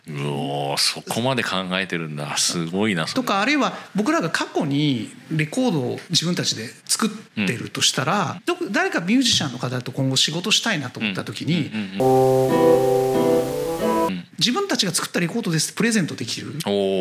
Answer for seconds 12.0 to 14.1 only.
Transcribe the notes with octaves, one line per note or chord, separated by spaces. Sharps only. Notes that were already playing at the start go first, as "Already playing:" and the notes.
Already playing: C3
C3 E3 B3 F#4
E3 B3 D4
C3
D3
E3
E3 F#3 A3 E4 B4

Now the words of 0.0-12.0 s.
うおそこまで考えてるんだ。すごいなとかあるいは僕らが過去にレコードを自分たちで作ってるとしたら、うん、誰かミュージシャンの方と今後仕事したいなと思った時に、